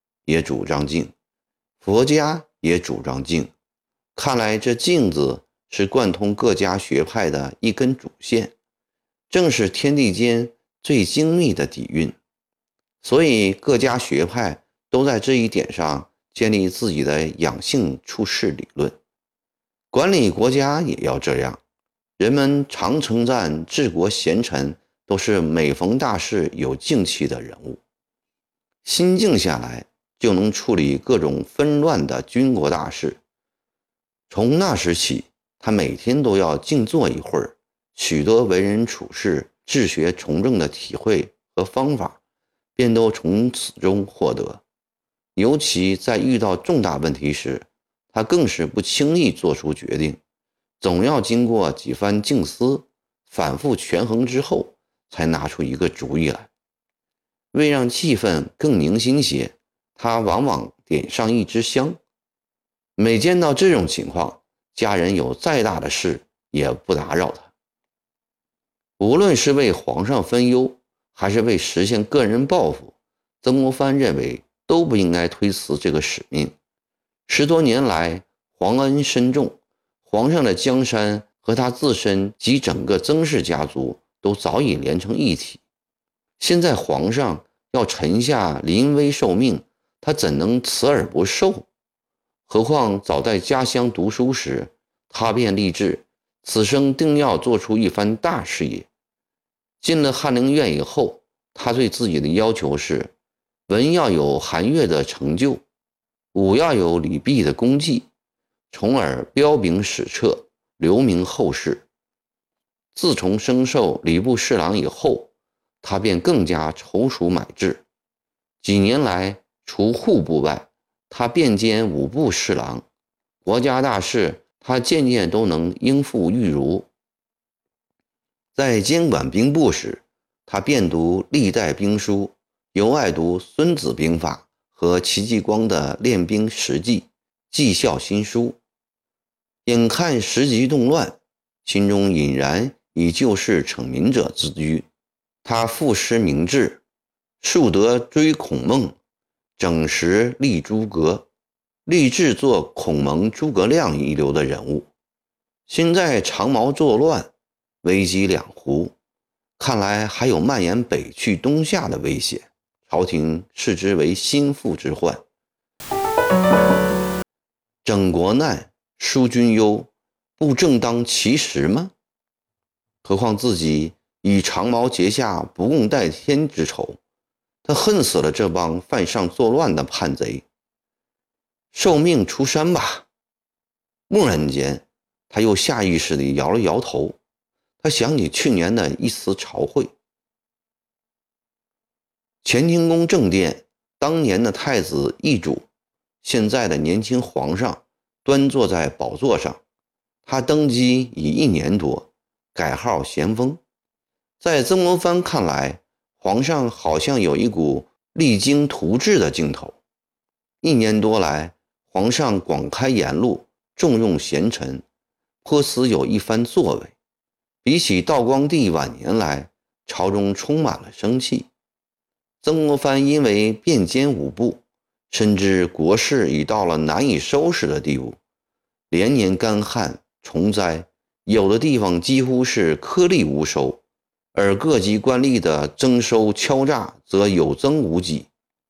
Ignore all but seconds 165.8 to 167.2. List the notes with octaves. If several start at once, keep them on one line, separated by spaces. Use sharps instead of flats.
G4
A4
B4
F#3 C#5
D5
D2 B4
C#5
D2 B4
F#3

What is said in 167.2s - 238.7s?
整国难，疏军忧。不正当其时吗？何况自己以长毛结下不共戴天之仇，他恨死了这帮犯上作乱的叛贼。受命出山吧。蓦然间，他又下意识地摇了摇头。他想起去年的一次朝会，乾清宫正殿，当年的太子易主，现在的年轻皇上，端坐在宝座上。他登基已一年多，改号咸丰。在曾国藩看来，皇上好像有一股励精图治的劲头。一年多来，皇上广开言路，重用贤臣，颇似有一番作为。比起道光帝晚年来，朝中充满了生气。曾国藩因为变奸五部，深知国事已到了难以收拾的地步，连年干旱。虫灾，有的地方几乎是颗粒无收，而各级官吏的征收敲诈则有增无减，